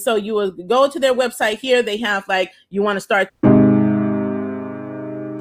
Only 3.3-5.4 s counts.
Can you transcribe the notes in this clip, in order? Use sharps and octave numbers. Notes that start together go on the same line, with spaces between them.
G#2 C3 G#3